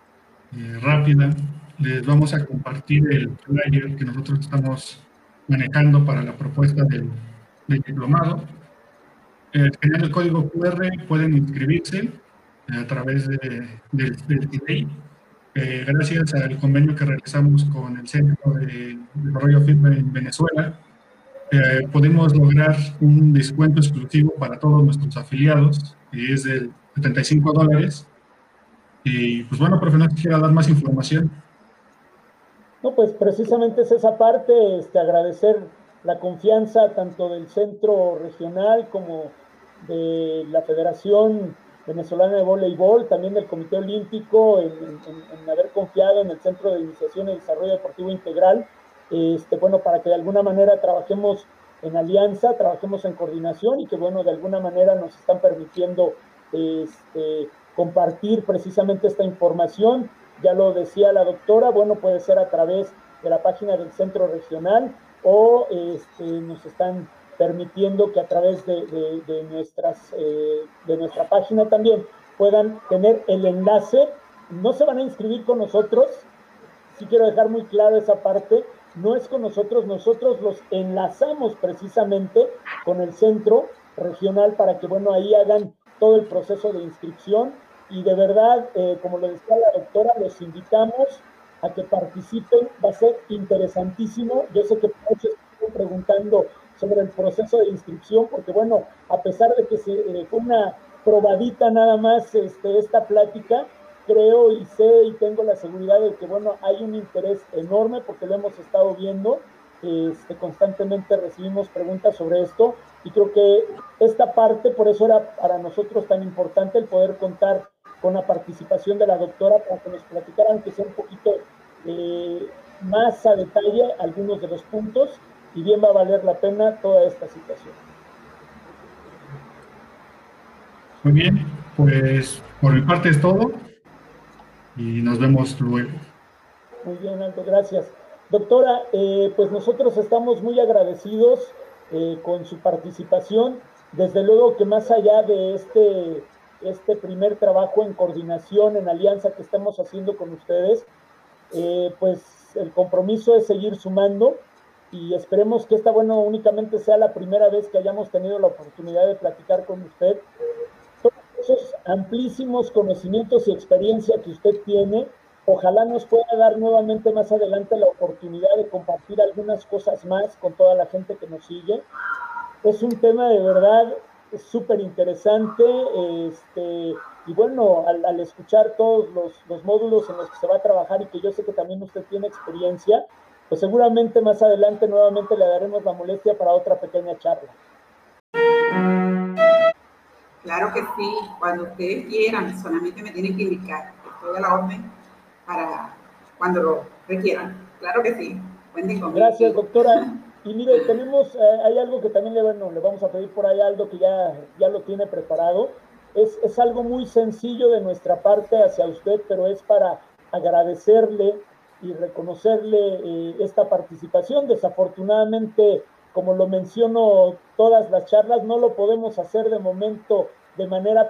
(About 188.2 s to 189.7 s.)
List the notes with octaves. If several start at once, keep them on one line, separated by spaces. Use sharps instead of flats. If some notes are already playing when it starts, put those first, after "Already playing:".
A#4
F#3
E5